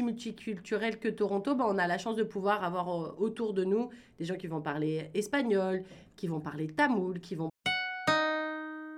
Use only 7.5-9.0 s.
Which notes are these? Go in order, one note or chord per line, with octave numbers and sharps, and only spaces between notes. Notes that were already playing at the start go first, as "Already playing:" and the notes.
F#5
D#4